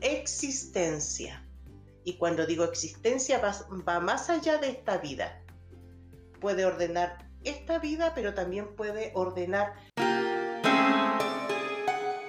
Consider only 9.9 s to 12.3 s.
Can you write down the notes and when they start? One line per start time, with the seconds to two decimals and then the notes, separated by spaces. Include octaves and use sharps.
9.97 A#3 F4 G4
10.64 G#3 A3 C4 C#4 G#4
11.20 D5
11.49 G#4
11.87 F#5